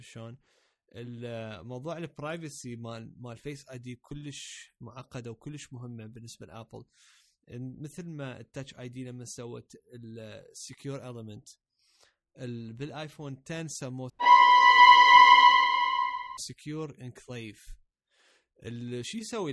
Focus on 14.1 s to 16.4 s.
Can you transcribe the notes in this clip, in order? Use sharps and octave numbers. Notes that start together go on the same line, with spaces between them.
B5 C6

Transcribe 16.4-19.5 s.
secure enclave شو يسوي